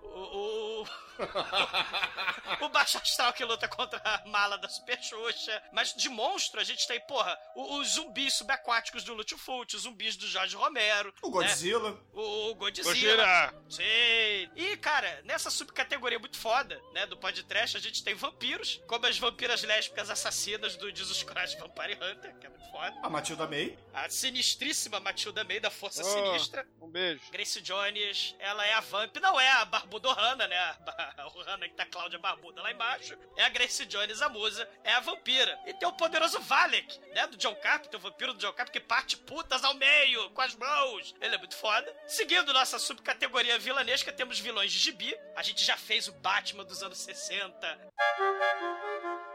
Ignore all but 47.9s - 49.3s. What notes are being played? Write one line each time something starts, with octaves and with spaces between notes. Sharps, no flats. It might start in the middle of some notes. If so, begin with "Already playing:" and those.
D5 F5 G#5
G4
D5 F5 G#5
F4
G#4 D5
F4